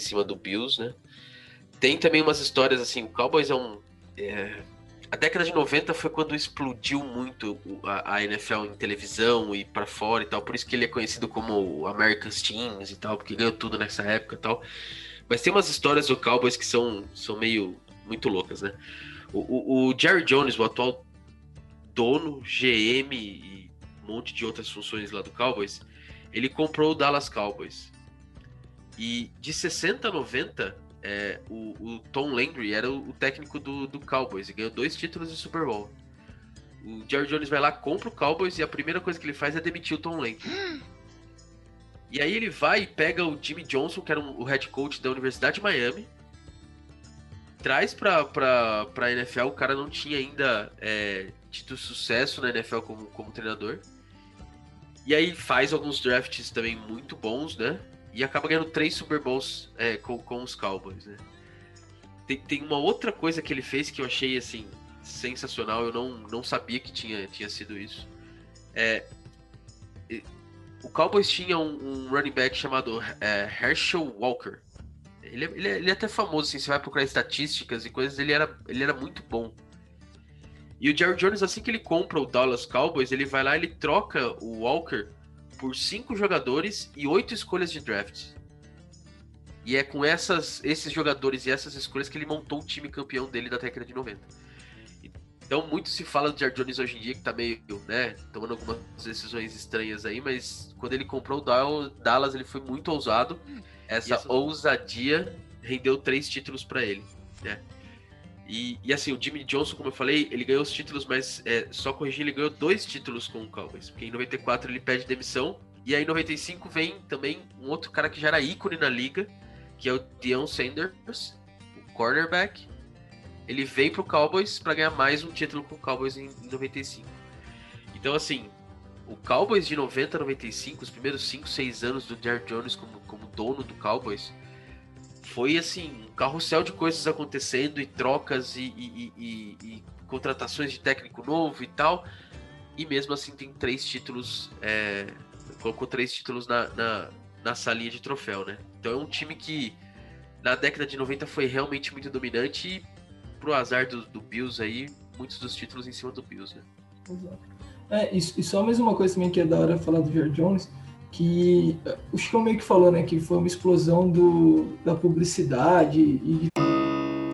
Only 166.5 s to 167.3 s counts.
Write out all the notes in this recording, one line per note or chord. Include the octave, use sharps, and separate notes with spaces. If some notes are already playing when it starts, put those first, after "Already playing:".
C#2 E4 D#6